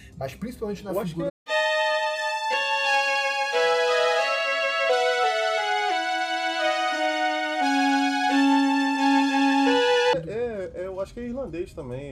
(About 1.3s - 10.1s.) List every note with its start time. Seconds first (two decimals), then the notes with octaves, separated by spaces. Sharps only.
1.48 D#5 A5
2.16 A5
2.50 C#5
2.84 G#5
3.52 B4 E5
3.86 D#5
4.21 C#5 E5
4.89 B4 F#5
5.23 A4
5.57 G#4
5.91 E4
6.59 D#5
6.93 D#4 F#5
7.61 C#4 G#5
8.30 C#4 A5
8.97 C#4 G#5
9.32 C#4
9.66 B4